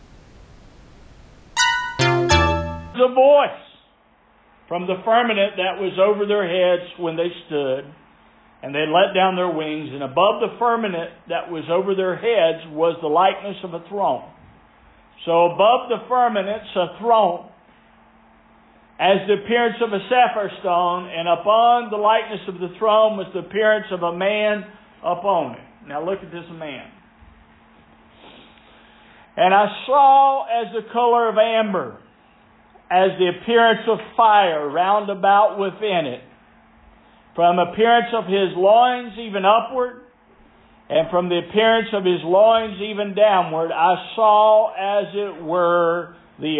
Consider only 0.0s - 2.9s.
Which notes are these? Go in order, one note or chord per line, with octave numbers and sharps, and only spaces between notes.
A#5 B5 F#6
C3 F4
E2 D5 A5 E6 G#6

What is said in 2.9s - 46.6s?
a voice from the firmament that was over their heads when they stood, and they let down their wings, and above the firmament that was over their heads was the likeness of a throne. So above the firmament's a throne as the appearance of a sapphire stone, and upon the likeness of the throne was the appearance of a man upon it. Now look at this man. And I saw as the color of amber, as the appearance of fire round about within it, from appearance of his loins even upward, and from the appearance of his loins even downward, I saw as it were the